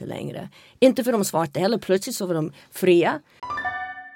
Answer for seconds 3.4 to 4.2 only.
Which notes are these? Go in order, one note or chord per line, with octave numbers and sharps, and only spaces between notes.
B5
D6
A6
F#5